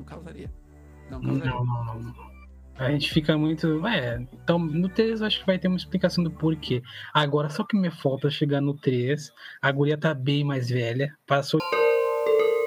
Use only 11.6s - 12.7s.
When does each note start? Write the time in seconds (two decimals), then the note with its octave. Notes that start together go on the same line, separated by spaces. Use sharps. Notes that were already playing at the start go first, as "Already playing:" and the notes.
Already playing: C5 A5 C6
11.72 A#4 D5
12.26 A4
12.39 A#4